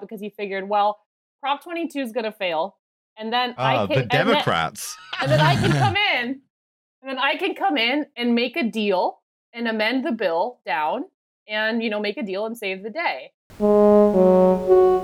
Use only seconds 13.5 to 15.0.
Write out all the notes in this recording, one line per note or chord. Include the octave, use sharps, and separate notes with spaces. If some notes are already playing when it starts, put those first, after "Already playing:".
G#3
F#3
F#4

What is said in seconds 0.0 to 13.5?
because he figured, well, Prop 22 is going to fail. And then Ah, I can, the and then- Democrats. and then I can come in, and then I can come in and make a deal and amend the bill down, and you know make a deal and save the day.